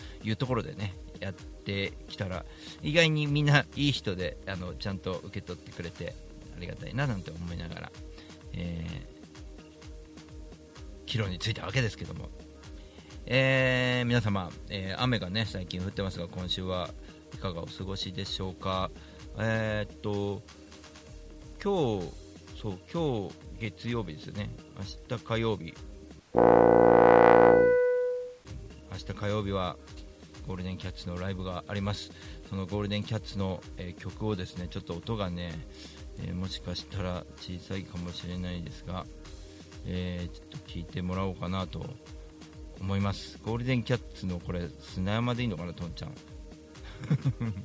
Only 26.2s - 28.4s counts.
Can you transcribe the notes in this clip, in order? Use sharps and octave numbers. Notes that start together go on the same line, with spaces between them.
A#1 B4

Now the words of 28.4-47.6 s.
明日火曜日はゴールデンキャッツのライブがあります。そのゴールデンキャッツの、えー、曲をですねちょっと音がね、えー、もしかしたら小さいかもしれないですが、えー、ちょっと聞いてもらおうかなと思います。ゴールデンキャッツのこれ砂山でいいのかなとんちゃん？